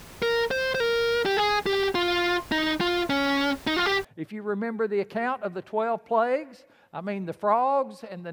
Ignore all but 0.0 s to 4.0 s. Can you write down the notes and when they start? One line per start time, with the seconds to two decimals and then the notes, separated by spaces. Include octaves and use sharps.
0.22 A#4
0.51 C5
0.75 C5
0.80 A#4
1.26 G4
1.37 G#4
1.66 G4
1.95 F4
2.52 D#4
2.81 F4
3.10 C#4
3.67 D#4
3.77 F4
3.86 G4